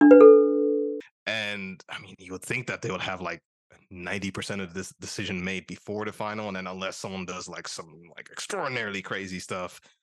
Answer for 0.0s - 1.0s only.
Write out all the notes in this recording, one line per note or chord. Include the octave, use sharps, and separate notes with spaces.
D4
B4
A4